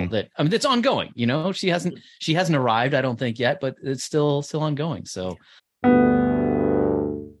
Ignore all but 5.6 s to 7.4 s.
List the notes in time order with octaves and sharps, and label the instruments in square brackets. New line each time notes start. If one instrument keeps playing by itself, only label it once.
[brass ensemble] D2 G2 [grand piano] B3